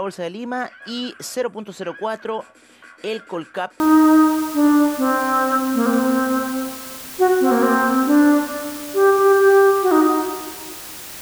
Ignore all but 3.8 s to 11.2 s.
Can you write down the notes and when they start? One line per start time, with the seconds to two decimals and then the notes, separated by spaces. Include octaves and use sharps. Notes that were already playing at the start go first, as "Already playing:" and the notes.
Already playing: D#4
4.54 D4
4.98 C4
5.75 A#3
5.86 C4
7.19 F#4
7.41 C4
7.52 A#3
7.63 C4
8.06 D4
8.94 G4
9.17 G4
9.39 G4
9.83 F#4
9.91 D#4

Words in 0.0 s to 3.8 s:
Bolsa de Lima y 0.04 el Colcap